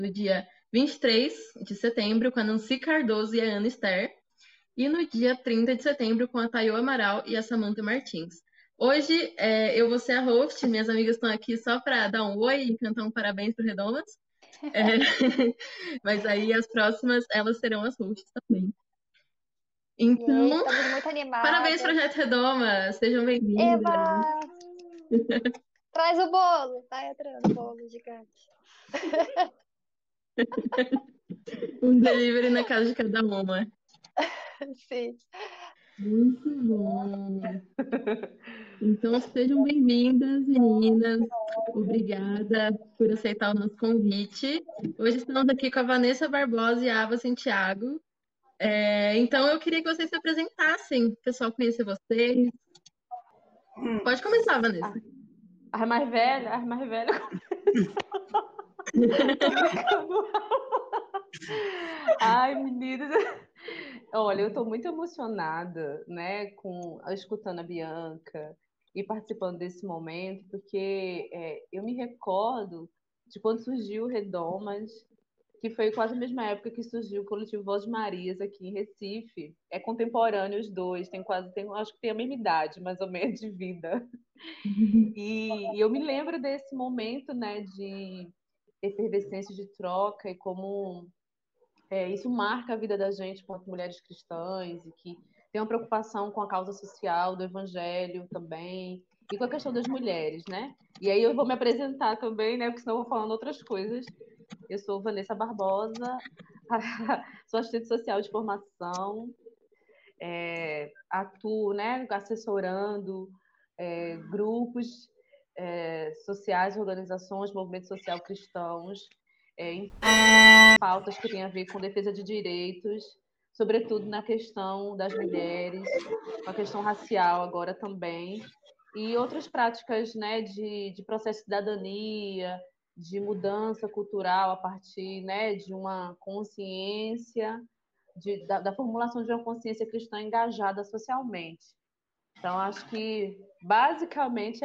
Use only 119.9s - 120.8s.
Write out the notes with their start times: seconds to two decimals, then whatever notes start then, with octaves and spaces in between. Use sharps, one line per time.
120.03 A3 B6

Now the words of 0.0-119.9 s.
No dia 23 de setembro, com a Nancy Cardoso e a Ana Esther. E no dia 30 de setembro, com a Tayo Amaral e a Samantha Martins. Hoje é, eu vou ser a host, minhas amigas estão aqui só para dar um oi e cantar um parabéns para o Redomas. É, mas aí as próximas, elas serão as hosts também. Então, estamos muito animados. Parabéns, Projeto Redoma. Sejam bem-vindos. Eba! Traz o bolo. Tá entrando o bolo gigante. um delivery na casa de cada uma. Sim. Muito bom. Então, sejam bem-vindas, meninas. Obrigada por aceitar o nosso convite. Hoje estamos aqui com a Vanessa Barbosa e a Ava Santiago, é, então eu queria que vocês se apresentassem, o pessoal conhecer vocês. Hum. Pode começar, Vanessa. A, mais velha, a mais velha. Ai, meninas. Olha, eu estou muito emocionada, né, com escutando a Bianca e participando desse momento, porque é, eu me recordo de quando surgiu o Redomas que foi quase a mesma época que surgiu o coletivo Voz Marias aqui em Recife. É contemporâneo os dois, tem quase, tem, acho que tem a mesma idade, mais ou menos, de vida. E, e eu me lembro desse momento, né, de efervescência de troca e como é, isso marca a vida da gente quanto mulheres cristãs e que tem uma preocupação com a causa social do evangelho também e com a questão das mulheres, né? E aí eu vou me apresentar também, né? Porque senão eu vou falando outras coisas. Eu sou Vanessa Barbosa, sou assistente social de formação, é, atuo né, assessorando é, grupos é, sociais, organizações, movimentos social cristãos, é, em